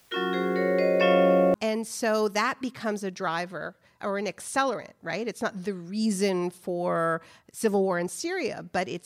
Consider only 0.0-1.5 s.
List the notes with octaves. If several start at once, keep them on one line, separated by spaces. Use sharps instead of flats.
F#3 C#4 F4 F#4 A#4
G#4 C5
A#4 C#5
C5 D#5
F#3 C#4 F4 C#5 F5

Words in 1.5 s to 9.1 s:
and so that becomes a driver or an accelerant, right? It's not the reason for civil war in Syria, but it